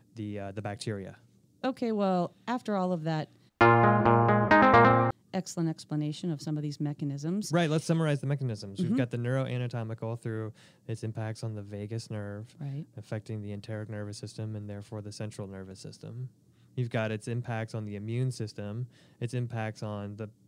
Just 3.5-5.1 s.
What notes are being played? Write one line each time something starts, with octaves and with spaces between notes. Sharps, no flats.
A#2 F4
G#3
A#2
G#3
G#3 D#4
C4
A#2 A#3
C4